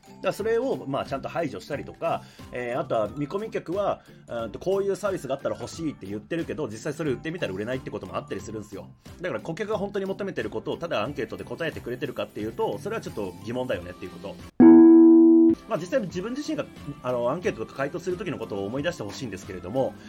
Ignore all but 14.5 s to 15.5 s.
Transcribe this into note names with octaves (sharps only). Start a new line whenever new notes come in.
B3 E4